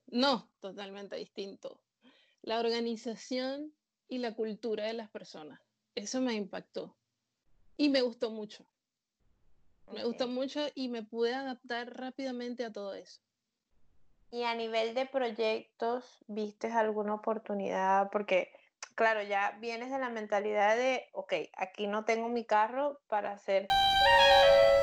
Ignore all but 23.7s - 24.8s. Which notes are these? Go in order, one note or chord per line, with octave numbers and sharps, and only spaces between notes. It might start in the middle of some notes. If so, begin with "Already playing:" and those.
Already playing: G5
C#5 A#5
G#5
G5
E5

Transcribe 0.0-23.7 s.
no, totalmente distinto. La organización y la cultura de las personas, eso me impactó y me gustó mucho. Me gustó mucho y me pude adaptar rápidamente a todo eso. Y a nivel de proyectos, ¿viste alguna oportunidad? Porque, claro, ya vienes de la mentalidad de, ok, aquí no tengo mi carro para ser